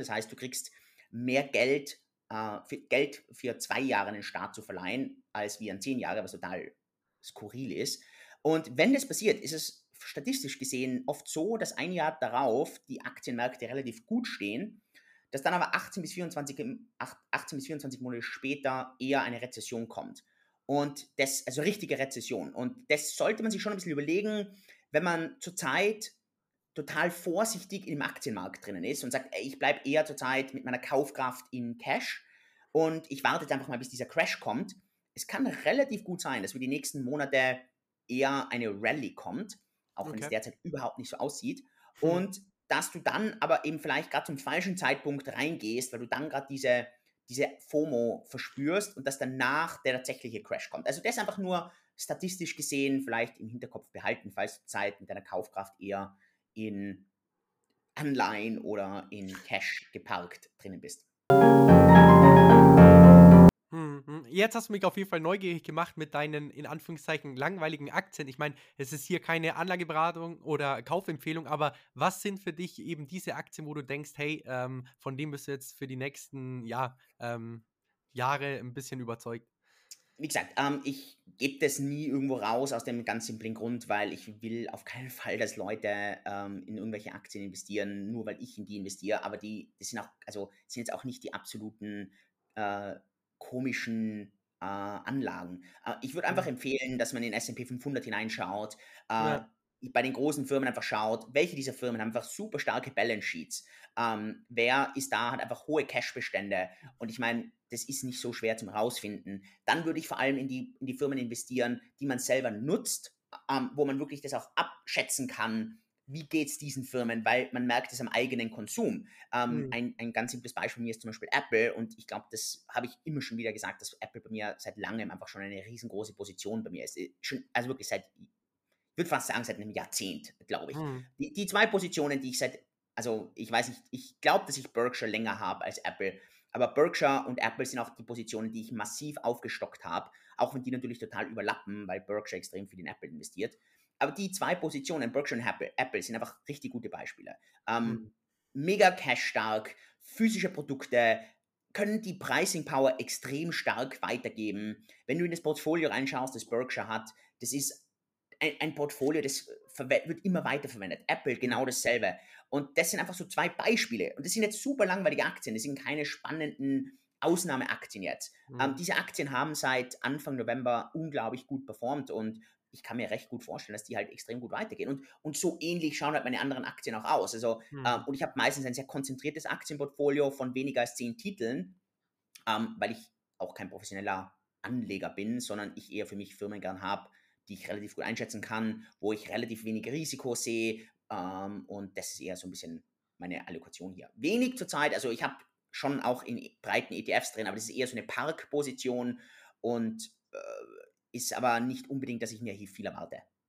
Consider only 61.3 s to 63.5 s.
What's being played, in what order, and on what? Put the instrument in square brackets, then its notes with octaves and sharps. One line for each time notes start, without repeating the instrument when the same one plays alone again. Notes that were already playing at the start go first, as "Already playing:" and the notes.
Already playing: [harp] C#3 G3 F5
A#3 G#5
F2 G5
A#5
G3 G#5
C6
C#3 A#5
G#5
A#3 G5
F2
C4
G3